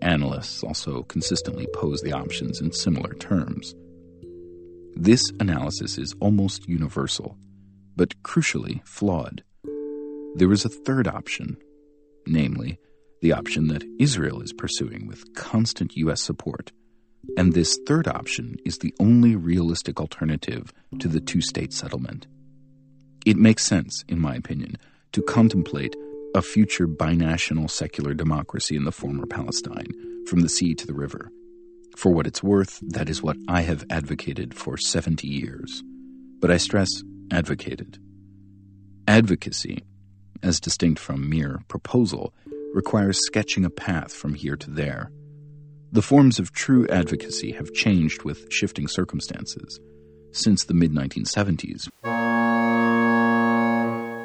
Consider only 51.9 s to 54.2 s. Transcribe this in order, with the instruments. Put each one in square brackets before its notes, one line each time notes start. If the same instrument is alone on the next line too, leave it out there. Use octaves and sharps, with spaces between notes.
[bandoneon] A#2 C#5